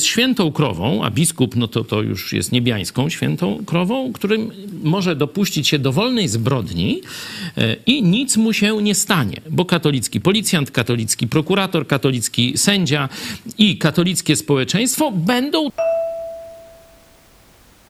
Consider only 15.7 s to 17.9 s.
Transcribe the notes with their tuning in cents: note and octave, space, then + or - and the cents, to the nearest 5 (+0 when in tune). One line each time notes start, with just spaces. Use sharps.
E5 +10